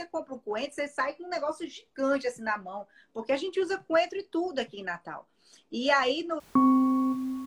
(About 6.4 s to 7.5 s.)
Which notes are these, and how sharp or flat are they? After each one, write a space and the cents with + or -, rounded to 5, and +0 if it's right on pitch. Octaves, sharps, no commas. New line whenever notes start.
C4 -5 C#6 +0